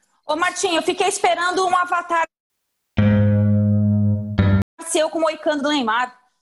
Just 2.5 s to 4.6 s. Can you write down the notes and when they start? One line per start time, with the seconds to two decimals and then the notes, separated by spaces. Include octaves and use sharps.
2.98 G#2
4.39 G2